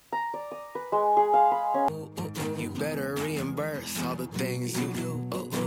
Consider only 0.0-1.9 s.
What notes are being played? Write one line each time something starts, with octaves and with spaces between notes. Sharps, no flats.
A#5
D5
D#6
B4
G#3
G#4
F5
B5
C#4